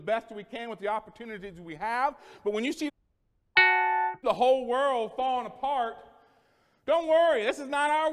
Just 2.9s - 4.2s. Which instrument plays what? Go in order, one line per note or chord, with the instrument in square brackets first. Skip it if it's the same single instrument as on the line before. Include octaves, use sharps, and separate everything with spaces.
[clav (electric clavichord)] F#4 [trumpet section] F#5 G#5 A5